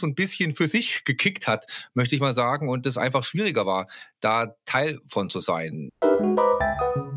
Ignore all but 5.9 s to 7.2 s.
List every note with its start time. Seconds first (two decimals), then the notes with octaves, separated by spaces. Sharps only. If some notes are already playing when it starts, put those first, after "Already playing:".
6.02 D4 D#4 G4 A#4 B4 E5
6.19 G#3 F#4
6.37 B4 C5 D#5 A#5 B5 D6
6.60 C#2 E5 G5 G#5 A6
6.79 B4 F#5 D#6
6.96 C#3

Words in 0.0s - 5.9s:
ein bisschen für sich gekickt hat, möchte ich mal sagen. Und es einfach schwieriger war, da Teil von zu sein.